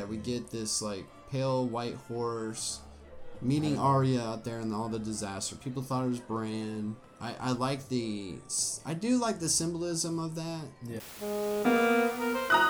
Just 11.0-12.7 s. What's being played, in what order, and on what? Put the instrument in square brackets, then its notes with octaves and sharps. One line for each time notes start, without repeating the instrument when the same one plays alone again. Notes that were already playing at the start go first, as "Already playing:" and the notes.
[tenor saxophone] G#3
[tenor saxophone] A#3 [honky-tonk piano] B3
[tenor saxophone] A#4
C5
[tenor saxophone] E4 [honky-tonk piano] A#5 D#6 F#6